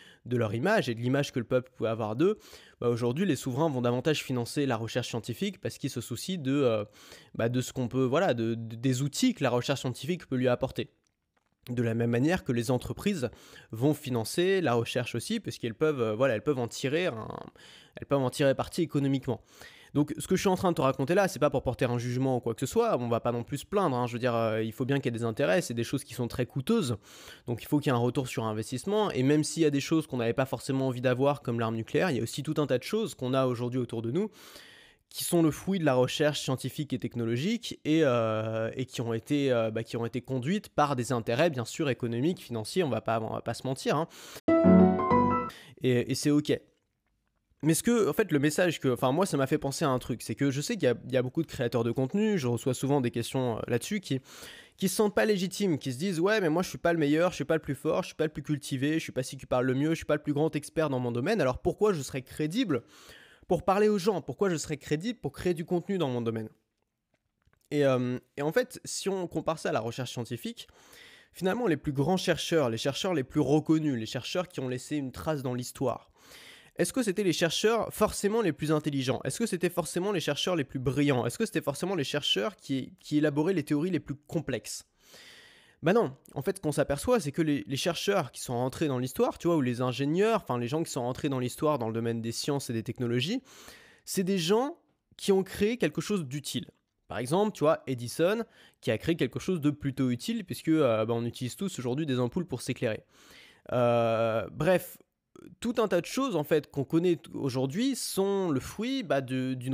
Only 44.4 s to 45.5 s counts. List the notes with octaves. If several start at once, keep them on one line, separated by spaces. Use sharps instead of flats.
E4 E5
F#2 F#3 A3
F#4 F#5
C6
G1 B4 B5
E6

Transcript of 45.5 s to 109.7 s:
et c'est ok. Mais ce que, en fait, le message que, enfin, moi, ça m'a fait penser à un truc, c'est que je sais qu'il y, a beaucoup de créateurs de contenu, je reçois souvent des questions euh, là-dessus qui, qui se sentent pas légitimes, qui se disent, ouais, mais moi, je suis pas le meilleur, je suis pas le plus fort, je suis pas le plus cultivé, je suis pas celui qui parle le mieux, je suis pas le plus grand expert dans mon domaine, alors pourquoi je serais crédible pour parler aux gens? Pourquoi je serais crédible pour créer du contenu dans mon domaine? Et, euh, et en fait, si on compare ça à la recherche scientifique, finalement, les plus grands chercheurs, les chercheurs les plus reconnus, les chercheurs qui ont laissé une trace dans l'histoire, est-ce que c'était les chercheurs forcément les plus intelligents? Est-ce que c'était forcément les chercheurs les plus brillants? Est-ce que c'était forcément les chercheurs qui, qui, élaboraient les théories les plus complexes? Bah non, en fait ce qu'on s'aperçoit c'est que les, chercheurs qui sont rentrés dans l'histoire, tu vois, ou les ingénieurs, enfin les gens qui sont rentrés dans l'histoire dans le domaine des sciences et des technologies, c'est des gens qui ont créé quelque chose d'utile. Par exemple, tu vois, Edison, qui a créé quelque chose de plutôt utile, puisque euh, bah, on utilise tous aujourd'hui des ampoules pour s'éclairer. Euh, bref, tout un tas de choses en fait qu'on connaît aujourd'hui sont le fruit bah, d'une